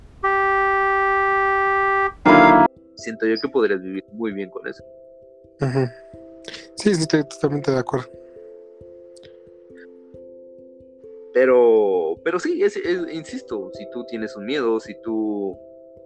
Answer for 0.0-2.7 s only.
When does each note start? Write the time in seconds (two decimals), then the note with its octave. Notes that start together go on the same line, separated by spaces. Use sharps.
0.24 G4
2.25 D3 D#3 F#3 A#3 E4 F5